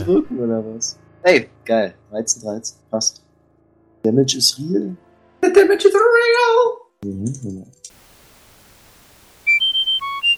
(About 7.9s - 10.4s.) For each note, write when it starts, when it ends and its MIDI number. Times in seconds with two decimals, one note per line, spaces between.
9.47 9.57 98
9.61 9.71 103
9.74 9.85 103
9.86 10.00 103
10.01 10.22 85
10.23 10.32 101